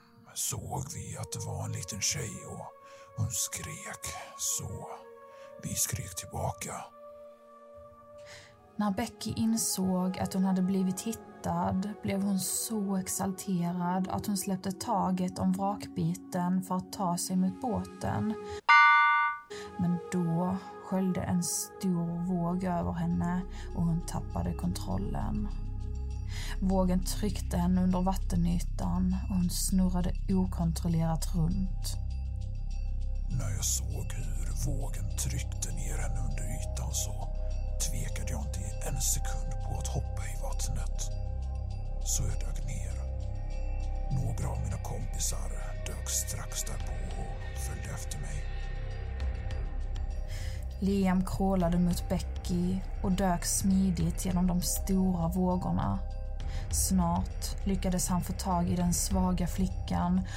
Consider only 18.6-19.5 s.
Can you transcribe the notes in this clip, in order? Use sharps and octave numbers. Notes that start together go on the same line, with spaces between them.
A#5 D6 F#6 C7